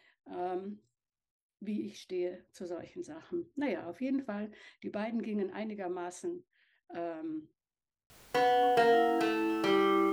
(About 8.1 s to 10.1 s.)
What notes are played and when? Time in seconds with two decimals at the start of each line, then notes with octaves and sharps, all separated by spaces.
8.34 B3 C#4
8.63 C#4
8.77 A#3
8.93 E4
9.20 A3 E4
9.50 E4
9.64 G3
9.79 E4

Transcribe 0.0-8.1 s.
ähm, wie ich stehe zu solchen Sachen. Naja, auf jeden Fall, die beiden gingen einigermaßen, ähm,